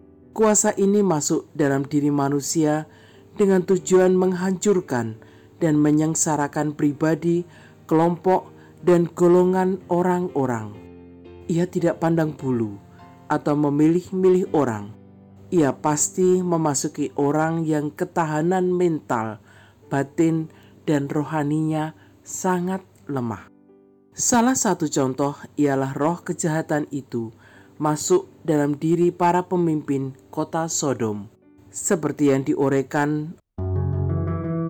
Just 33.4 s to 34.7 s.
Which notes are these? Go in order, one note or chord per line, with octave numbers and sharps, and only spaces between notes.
F#2
C#3
F#2
E3
E3
E3